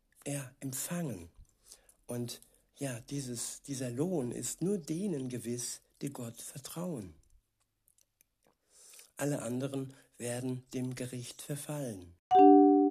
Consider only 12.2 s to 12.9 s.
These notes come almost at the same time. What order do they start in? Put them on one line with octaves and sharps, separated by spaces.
F#5 G4 D4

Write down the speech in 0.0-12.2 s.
er empfangen. Und ja, dieses, dieser Lohn ist nur denen gewiss, die Gott vertrauen. Alle anderen werden dem Gericht verfallen.